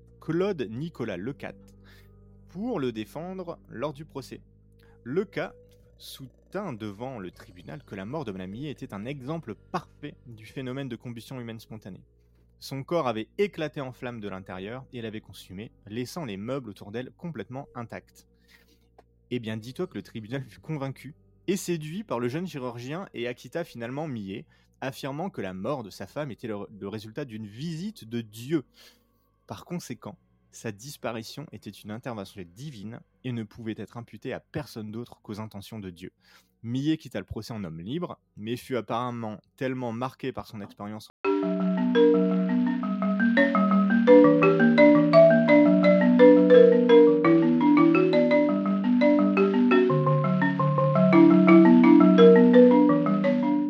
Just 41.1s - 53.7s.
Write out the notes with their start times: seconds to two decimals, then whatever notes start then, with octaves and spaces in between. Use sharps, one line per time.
41.25 D4 G4
41.43 F#3
41.60 F#3
41.77 B3
41.95 D4 A#4
42.14 F#3
42.31 F#3
42.49 B3
42.67 C#4
42.83 G3
43.02 G3
43.20 A#3
43.37 C#4 C#5
43.55 G3
43.71 G3
43.90 A#3
44.07 D4 B4
44.24 E3
44.42 E3 G4
44.60 A#3
44.78 D4 D5
44.95 E3
45.13 E3 E5
45.30 A#3
45.48 D4 D5
45.66 F#3
45.83 F#3 D5
46.01 B3
46.19 D4 B4
46.37 F#3
46.50 B4
46.54 F#3 A#4
46.72 B3
46.89 D4 A#4
47.07 E3
47.25 E3 E4
47.42 B3
47.61 D4
47.77 E3 E4
47.95 E3 F#4
48.13 B3 D5
48.31 D4 D5
48.49 G3
48.66 G3
48.84 B3
49.01 D4 D5
49.19 G3
49.37 G3 G4
49.54 B3
49.71 C#4 F#4
49.90 D3
50.06 D3
50.24 F#3
50.42 C#4
50.59 D3
50.78 D3
50.95 F#3
51.13 D4 E4
51.30 F#3
51.48 F#3 E4
51.65 B3
51.84 D4 E4
52.00 F#3
52.18 F#3 A#4
52.36 B3
52.53 B3 B4
52.71 D4
52.89 E3
53.06 G3
53.24 B3 C#5
53.43 D4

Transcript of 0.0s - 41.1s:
Claude Nicolas Lecat, pour le défendre lors du procès. Lecat soutint devant le tribunal que la mort de Madame Millet était un exemple parfait du phénomène de combustion humaine spontanée. Son corps avait éclaté en flammes de l'intérieur et elle avait consumé, laissant les meubles autour d'elle complètement intacts. Eh bien, dis-toi que le tribunal fut convaincu est séduit par le jeune chirurgien et acquitta finalement Millet, affirmant que la mort de sa femme était le, le résultat d'une visite de Dieu. Par conséquent, sa disparition était une intervention divine et ne pouvait être imputée à personne d'autre qu'aux intentions de Dieu. Millet quitta le procès en homme libre, mais fut apparemment tellement marqué par son expérience